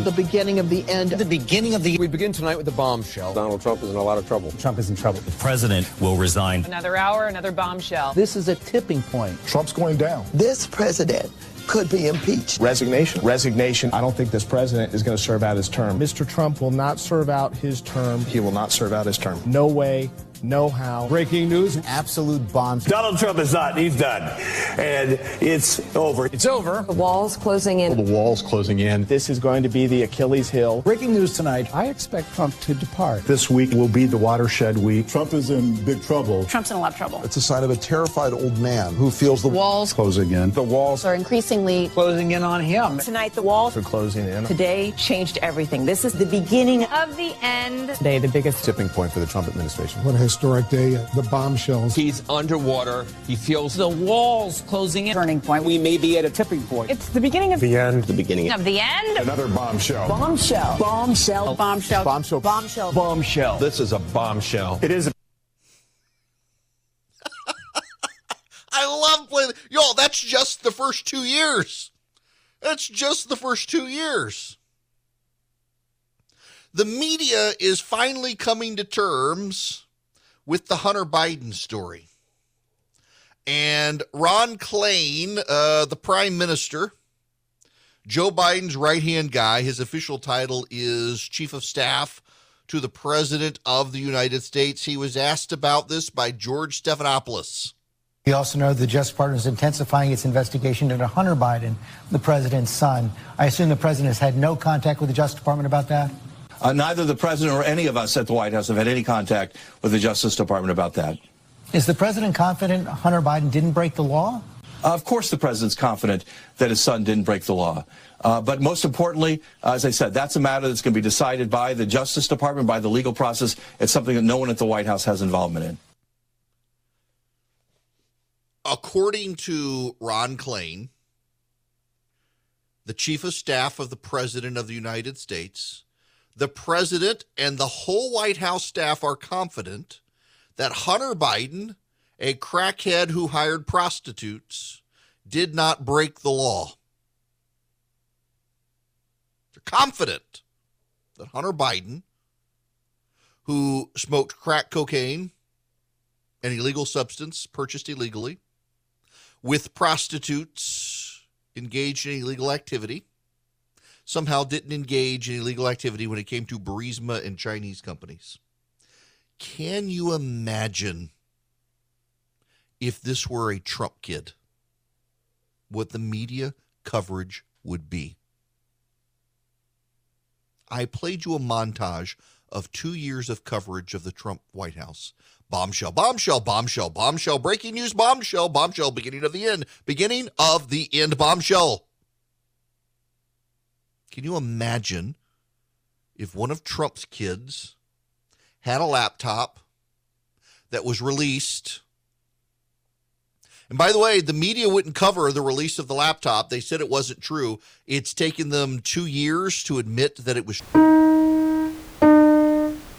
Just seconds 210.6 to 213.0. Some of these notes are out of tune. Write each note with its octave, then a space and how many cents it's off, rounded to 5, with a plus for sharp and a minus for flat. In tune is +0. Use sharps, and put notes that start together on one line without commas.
D#4 +20
D#4 -45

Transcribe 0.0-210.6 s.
The beginning of the end. The beginning of the We begin tonight with the bombshell. Donald Trump is in a lot of trouble. Trump is in trouble. The president will resign. Another hour, another bombshell. This is a tipping point. Trump's going down. This president could be impeached. Resignation. Resignation. I don't think this president is going to serve out his term. Mr. Trump will not serve out his term. He will not serve out his term. No way, no how. Breaking news. Absolute bombs. Donald Trump is not. He's done. And it's over. It's over. The walls closing in. The walls closing in. This is going to be the Achilles heel. Breaking news tonight. I expect Trump to depart. This week will be the watershed week. Trump is in big trouble. Trump's in a lot of trouble. It's a sign of a terrified old man who feels the walls Closing in. The walls are increasingly Closing in on him. Tonight, the walls are closing in. today changed everything. This is the beginning Of the end. Today, the biggest Tipping point for the Trump administration. What a historic day. Uh, the bombshells. He's underwater. He feels The walls closing in. turning point. we may be at a tipping point. It's the beginning of The end. The beginning. of the end. Another bombshell. Bombshell. Bombshell. Oh. Bombshell. Bombshell. bombshell. bombshell. This is a bombshell. It is. I love playing. Y'all, that's just the first two years. That's just the first two years. The media is finally coming to terms with the Hunter Biden story. And Ron Klain, uh, the prime minister, Joe Biden's right hand guy, his official title is chief of staff to the president of the United States. He was asked about this by George Stephanopoulos. We also know the Justice Department is intensifying its investigation into Hunter Biden, the president's son. I assume the president has had no contact with the Justice Department about that? Uh, neither the president or any of us at the White House have had any contact with the Justice Department about that. Is the president confident Hunter Biden didn't break the law? Uh, of course, the president's confident that his son didn't break the law. Uh, but most importantly, as I said, that's a matter that's going to be decided by the Justice Department, by the legal process. It's something that no one at the White House has involvement in. According to Ron Klain, the chief of staff of the president of the United States, the president and the whole White House staff are confident that Hunter Biden, a crackhead who hired prostitutes, did not break the law. They're confident that Hunter Biden, who smoked crack cocaine, an illegal substance purchased illegally, with prostitutes engaged in illegal activity, somehow didn't engage in illegal activity when it came to Burisma and Chinese companies. Can you imagine if this were a Trump kid, what the media coverage would be. I played you a montage of two years of coverage of the Trump White House. Bombshell, bombshell, bombshell, bombshell, breaking news, bombshell, bombshell, beginning of the end, beginning of the end, bombshell. Can you imagine if one of Trump's kids had a laptop that was released? And by the way, the media wouldn't cover the release of the laptop. They said it wasn't true. It's taken them two years to admit that it was